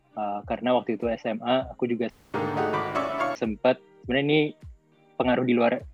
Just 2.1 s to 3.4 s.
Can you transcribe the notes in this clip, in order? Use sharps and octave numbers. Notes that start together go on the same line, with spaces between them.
G#2 D3 D#3 A#3
G#3 A3 D#4 F#4 G4
G#1 B5 D6
C#4 D5 E5 C#6
D4 E4 C#5 F5 C#6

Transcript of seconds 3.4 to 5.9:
sempat sebenarnya ini pengaruh di luar